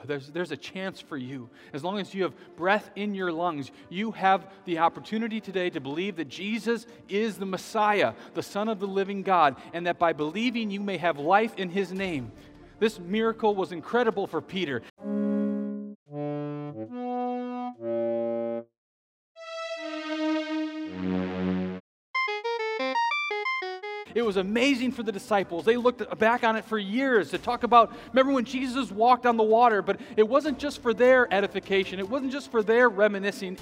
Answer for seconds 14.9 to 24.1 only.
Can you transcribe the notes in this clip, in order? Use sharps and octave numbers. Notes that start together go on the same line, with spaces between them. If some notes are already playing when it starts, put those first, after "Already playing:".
G#3 C#4
D3
A2
B3
A#2
E5
D#4
F#2
C6
G#4
A#4
A4
C4
A#5
D6
G#4
C6
F#4
G#4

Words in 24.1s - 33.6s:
It was amazing for the disciples. They looked back on it for years to talk about, remember when Jesus walked on the water, but it wasn't just for their edification, it wasn't just for their reminiscing,